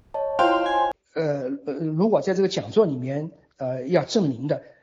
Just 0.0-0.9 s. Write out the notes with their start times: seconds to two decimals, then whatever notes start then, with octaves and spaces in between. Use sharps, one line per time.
0.14 C#5 D#5 A5
0.39 E4 F4 C5 F5 G5 C6 F#6
0.66 G#5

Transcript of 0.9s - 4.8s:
呃呃，如果在这个讲座里面呃要证明的，